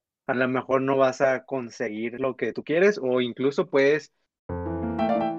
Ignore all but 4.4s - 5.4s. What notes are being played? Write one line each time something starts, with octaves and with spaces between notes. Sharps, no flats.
F2
E3
A#3
A3 E5 G5
D5 F5
E3
E5 G5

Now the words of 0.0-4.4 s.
a lo mejor no vas a conseguir lo que tú quieres o incluso puedes